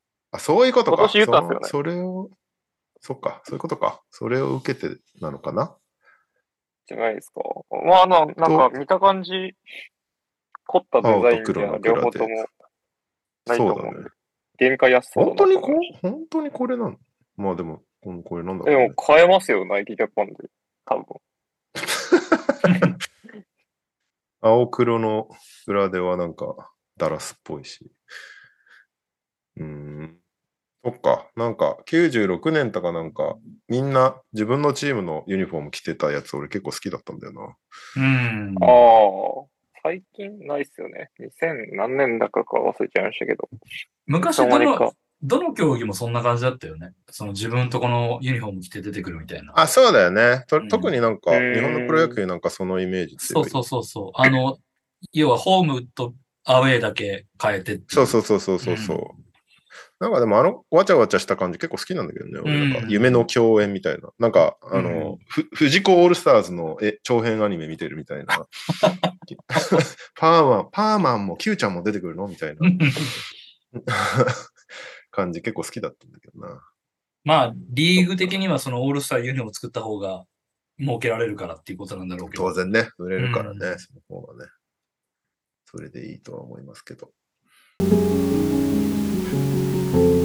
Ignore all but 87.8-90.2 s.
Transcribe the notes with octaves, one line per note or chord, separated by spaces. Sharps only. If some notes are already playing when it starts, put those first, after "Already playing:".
Already playing: F#2 G#3 G4
F#2 G#4
C#4
D#3 G#4
C#4
G#3
G#3
F#3
C#3
F#3
F#3
F2 A4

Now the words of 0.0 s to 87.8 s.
あ、そういうことか。今年ユタっすよねそそれを、そっか、そういうことか。それを受けてなのかな？じゃないですか。まあ、あの、なんか見た感じ、凝ったデザインみたいな両方ともないと思うそうだね。。限界安そう本当にこ本当にこれなのまあでも、これなんだろう、ねでも。買えますよ、ナイキジャパンで。多分。青黒のグラデはなんかダラスっぽいし。うーん。そっか。なんか96年とかなんか みんな自分のチームのユニフォーム着てたやつ俺結構好きだったんだよな。うん。ああ、最近ないっすよね。2000何年だかか忘れちゃいましたけど。昔どのどの競技もそんな感じだったよね。その自分とこのユニフォーム着て出てくるみたいな。あ、そうだよね。とうん特になんかうん日本のプロ野球なんかそのイメージ。そうそうそうそう。あの、要はホームとアウェーだけ変えてっていそうそうそうそうそうそう。なんかでもあのわちゃわちゃした感じ結構好きなんだけどね。俺なんかうん夢の共演みたいな。なんか、あの、ふ藤子オールスターズのえ長編アニメ見てるみたいな。パーマン、パーマンも Q ちゃんも出てくるのみたいな 感じ結構好きだったんだけどな。まあ、リーグ的にはそのオールスターユニフォームを作った方が儲けられるからっていうことなんだろうけど。当然ね、売れるからね、うんその方がね。それでいいとは思いますけど。